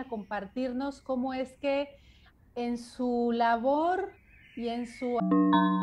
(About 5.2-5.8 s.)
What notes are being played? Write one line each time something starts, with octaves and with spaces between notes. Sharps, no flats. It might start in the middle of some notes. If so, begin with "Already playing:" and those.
Already playing: F#3
D4
F#3 A#5 C6